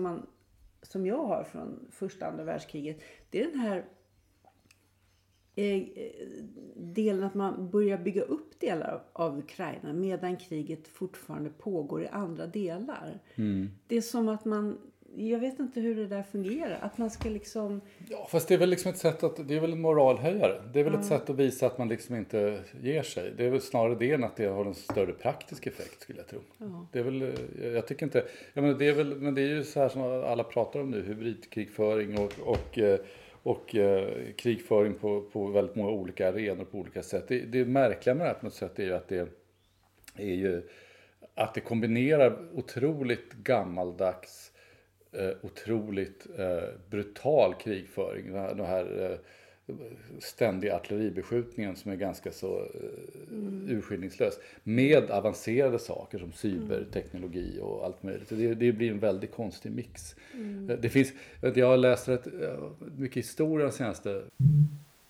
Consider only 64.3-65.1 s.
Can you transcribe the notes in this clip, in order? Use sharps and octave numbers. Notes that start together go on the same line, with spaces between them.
C#3
D3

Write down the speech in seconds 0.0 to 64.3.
man, som jag har från första andra världskriget. Det är den här delen att man börjar bygga upp delar av Ukraina medan kriget fortfarande pågår i andra delar. Det är som att man, jag vet inte hur det där fungerar, att man ska liksom Ja, fast det är väl liksom ett sätt att, det är väl en moralhöjare. Det är väl ett sätt att visa att man liksom inte ger sig. Det är väl snarare det än att det har en större praktisk effekt skulle jag tro. Det är väl, eh, jag tycker inte, jag menar, det är väl, men det är ju så här som alla pratar om nu, hybridkrigföring och, och, eh, och eh, krigföring på, på väldigt många olika arenor på olika sätt. Det, det märkliga med det här på något sätt är ju att det är ju att det kombinerar otroligt gammaldags eh, otroligt eh, brutal krigföring. De här, de här eh, ständiga artilleribeskjutningen som är ganska så eh, urskillningslös. Med avancerade saker som cyberteknologi och allt möjligt. Det, det blir en väldigt konstig mix. Eh, Det finns, jag har läst rätt mycket historia de senaste